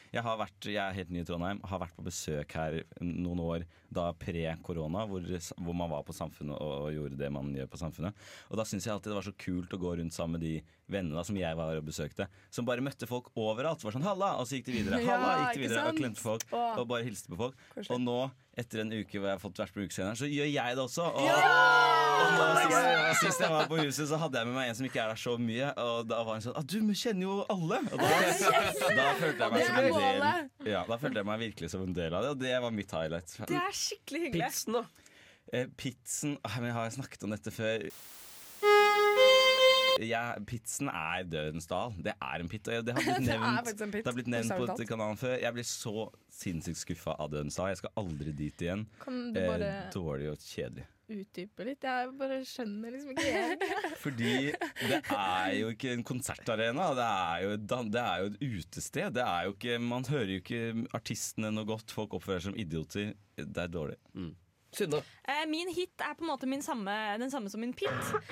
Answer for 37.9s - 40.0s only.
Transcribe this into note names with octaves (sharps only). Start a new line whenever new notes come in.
G#4
C5
C5